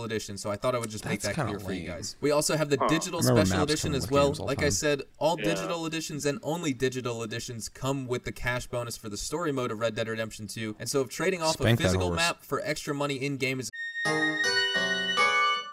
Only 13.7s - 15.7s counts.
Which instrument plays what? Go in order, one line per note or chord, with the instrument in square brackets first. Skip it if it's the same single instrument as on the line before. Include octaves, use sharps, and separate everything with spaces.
[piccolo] A#6
[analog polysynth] D#3 [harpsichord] G#4 F5
[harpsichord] G4 B4 F#5 [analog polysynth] F#6
[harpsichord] C3 F#3
[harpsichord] B3 G#4 C#5 [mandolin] D5 [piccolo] C#7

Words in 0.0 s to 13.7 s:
edition, so I thought I would just make that kinda clear for you guys. We also have the digital special edition as well. games all the Like I said, all Yeah. digital editions and only digital editions come with the cash bonus for the story mode of Red Dead Redemption 2. And so if trading off Spank a physical map for extra money in game is